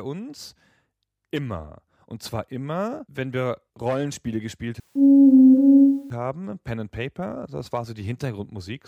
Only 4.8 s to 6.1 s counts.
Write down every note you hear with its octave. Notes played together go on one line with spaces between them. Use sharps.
C#4
C4
C#4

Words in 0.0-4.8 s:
uns immer. Und zwar immer, wenn wir Rollenspiele gespielt